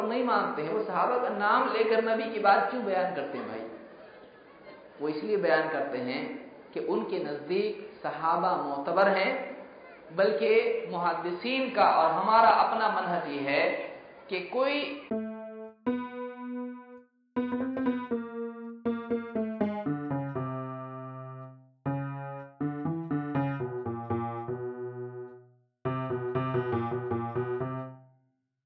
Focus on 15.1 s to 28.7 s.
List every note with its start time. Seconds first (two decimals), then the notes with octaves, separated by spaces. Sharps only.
15.11 A3
15.86 B3
17.36 B3
17.52 B3
17.60 C4
17.77 C4
17.86 B3
18.11 A#3
18.85 A#3
19.10 A#3
19.35 A3
19.61 G#3
19.86 D3
20.10 C#3
20.35 C3
21.86 C#3
22.61 D3
22.85 E3
23.11 D3
23.35 C#3
23.60 B2
23.86 A#2
24.10 A#2
24.48 B2
25.85 C3
26.10 B2
26.35 C3
26.54 B2
26.72 A#2
26.91 B2
27.11 A#2
27.35 B2
27.60 C3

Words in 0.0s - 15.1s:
नहीं मानते हैं वो सहाबा का नाम लेकर नबी की बात क्यों बयान करते हैं भाई वो इसलिए बयान करते हैं कि उनके नज़दीक सहाबा मोतबर हैं बल्कि मुहदसिन का और हमारा अपना मनहज ये है कि कोई